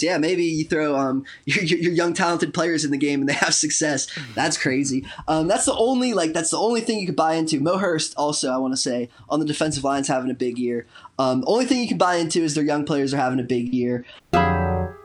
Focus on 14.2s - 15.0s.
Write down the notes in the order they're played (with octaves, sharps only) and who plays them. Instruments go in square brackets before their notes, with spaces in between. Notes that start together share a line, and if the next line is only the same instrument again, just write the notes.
[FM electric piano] F2 [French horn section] D3 F#3 [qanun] G4 G#4 E5 [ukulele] F5 B5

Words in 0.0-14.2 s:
Yeah, maybe you throw um, your, your, young talented players in the game and they have success. That's crazy. Um, that's the only like that's the only thing you could buy into. Mo Hurst also, I want to say, on the defensive line's having a big year. Um, only thing you can buy into is their young players are having a big year.